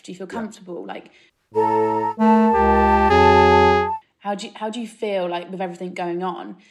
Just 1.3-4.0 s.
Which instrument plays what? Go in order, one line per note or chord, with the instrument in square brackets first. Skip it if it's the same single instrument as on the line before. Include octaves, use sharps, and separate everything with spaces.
[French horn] A2 [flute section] A4 A#5
[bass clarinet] A3 [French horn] A#4 [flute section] A5
[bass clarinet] C#2 [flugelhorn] G4
[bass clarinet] F2 [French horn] F#3 [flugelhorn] G#4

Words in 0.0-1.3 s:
Do you feel comfortable? Like."